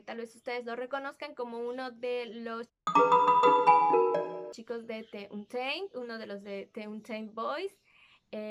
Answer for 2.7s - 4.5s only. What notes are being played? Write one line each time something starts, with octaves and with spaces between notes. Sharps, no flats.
D#6
D4 G#4 B4 A#5 D6
B5 D#6
B5 D#6
D#4 G#4 B4 B5 D#6
G#5 B5
D#4 F#4 A#4
D5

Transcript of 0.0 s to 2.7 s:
tal vez ustedes lo reconozcan como uno de los